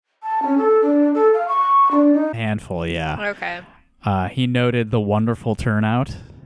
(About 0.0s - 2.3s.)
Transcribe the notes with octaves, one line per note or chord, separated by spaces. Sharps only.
A5
C#4
A4
D4
A4
F5
C#6
D4
D#4